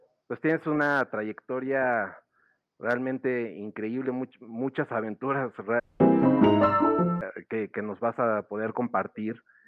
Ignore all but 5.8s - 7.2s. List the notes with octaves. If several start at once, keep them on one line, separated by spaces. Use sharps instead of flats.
E3 G3 A#3 C4
C#3 C4 D#4 B5
G#2 G#3 E4 A#5 F7
D5 A#5 C6 E6
D4 E4 A4
F3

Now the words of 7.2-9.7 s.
que, nos vas a poder compartir.